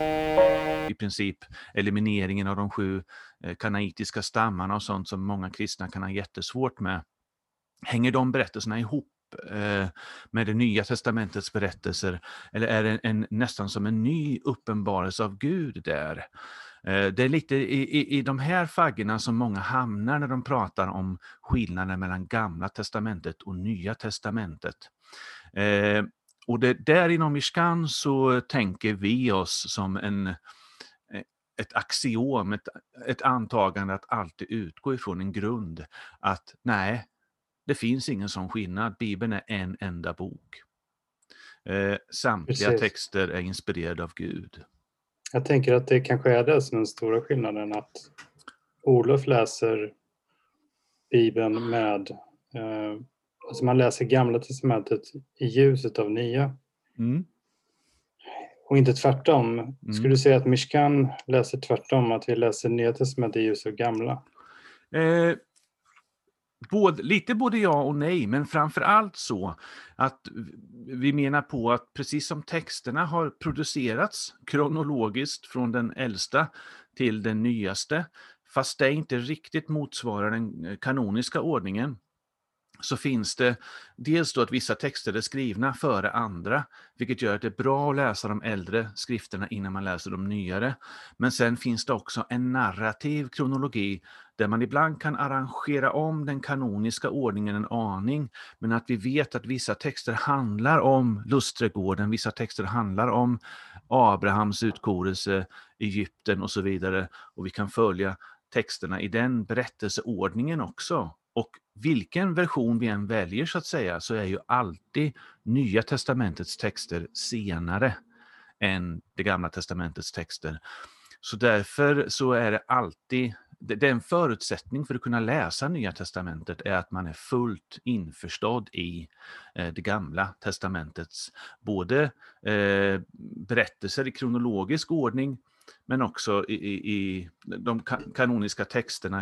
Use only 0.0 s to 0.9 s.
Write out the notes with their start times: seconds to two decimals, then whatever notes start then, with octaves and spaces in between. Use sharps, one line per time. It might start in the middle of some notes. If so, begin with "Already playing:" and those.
Already playing: D#3
0.37 A#4 C#5 E5 A#5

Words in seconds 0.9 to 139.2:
i princip elimineringen av de sju eh, kanaitiska stammarna och sånt som många kristna kan ha jättesvårt med. Hänger de berättelserna ihop eh, med det nya testamentets berättelser eller är det en, nästan som en ny uppenbarelse av Gud där? Eh, det är lite i, i, i de här faggorna som många hamnar när de pratar om skillnaden mellan gamla testamentet och nya testamentet. Eh, och det, där inom Mishkan så tänker vi oss som en, eh, ett axiom, ett, ett antagande att alltid utgå ifrån en grund att nej, det finns ingen sån skillnad. Bibeln är en enda bok. Eh, samtliga Precis. texter är inspirerade av Gud. Jag tänker att det kanske är det som är den stora skillnaden att Olof läser Bibeln med, eh, alltså man läser Gamla Testamentet i ljuset av Nya Mm. och inte tvärtom. Mm. Skulle du säga att Mishkan läser tvärtom, att vi läser Nya Testamentet i ljuset av Gamla? Eh, både, lite både ja och nej, men framför allt så att vi menar på att precis som texterna har producerats kronologiskt från den äldsta till den nyaste, fast det inte riktigt motsvarar den eh, kanoniska ordningen, så finns det dels då att vissa texter är skrivna före andra, vilket gör att det är bra att läsa de äldre skrifterna innan man läser de nyare. Men sen finns det också en narrativ kronologi där man ibland kan arrangera om den kanoniska ordningen en aning, men att vi vet att vissa texter handlar om lustträdgården, vissa texter handlar om Abrahams utkorelse, Egypten och så vidare. Och vi kan följa texterna i den berättelseordningen också. Och vilken version vi än väljer så att säga så är ju alltid Nya testamentets texter senare än det gamla testamentets texter. Så därför så är det alltid, det är en förutsättning för att kunna läsa Nya testamentet är att man är fullt införstådd i eh, det gamla testamentets både eh, berättelser i kronologisk ordning men också i, i, i de kanoniska texterna,